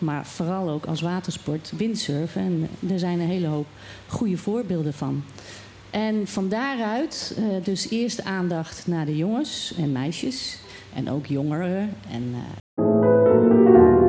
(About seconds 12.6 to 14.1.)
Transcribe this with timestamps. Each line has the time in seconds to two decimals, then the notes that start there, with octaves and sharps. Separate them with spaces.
12.77 A2 E3 A3 C4 G#4
13.03 B4
13.26 A#2 F#3 A#3 A4
13.51 G4
13.66 F#4
13.75 E2 B2 G3 F4